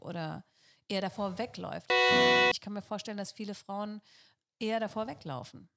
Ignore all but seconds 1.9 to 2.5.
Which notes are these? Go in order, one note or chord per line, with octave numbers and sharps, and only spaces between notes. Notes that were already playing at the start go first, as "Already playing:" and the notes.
Already playing: F#4 B4
F#2 E3 B3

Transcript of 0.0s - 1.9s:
Oder eher davor wegläuft.